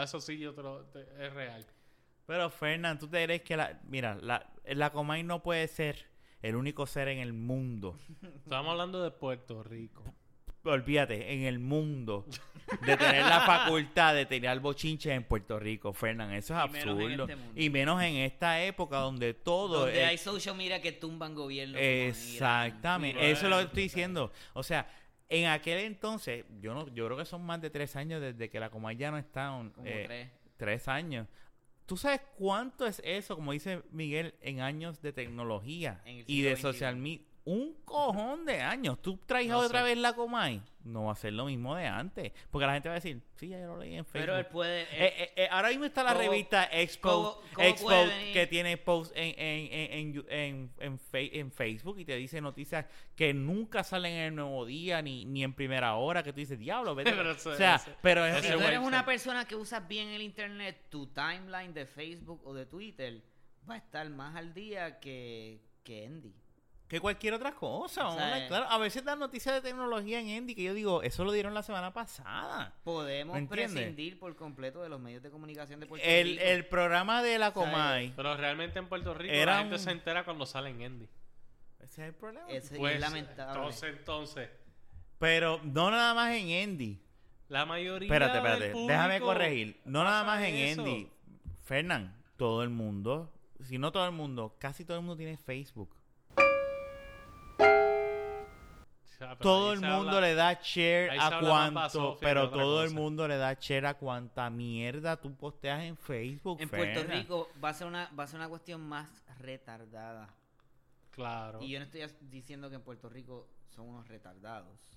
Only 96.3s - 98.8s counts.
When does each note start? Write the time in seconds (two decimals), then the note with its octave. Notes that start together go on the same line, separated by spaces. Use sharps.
96.38 C#5 D6 D7
97.59 G#4 E5 G5 F6 C7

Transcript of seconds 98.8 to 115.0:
Sea, Todo el mundo habla- le da share a cuanto, pero todo el mundo le da share a cuanta mierda tú posteas en Facebook. En Puerto. Rico va a ser una va a ser una cuestión más retardada. Claro. Y yo no estoy diciendo que en Puerto Rico son unos retardados.